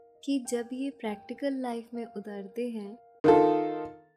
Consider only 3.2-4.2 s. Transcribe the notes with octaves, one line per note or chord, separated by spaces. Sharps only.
D#3 F4 A4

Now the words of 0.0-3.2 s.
कि जब ये प्रैक्टिकल लाइफ में उतरते हैं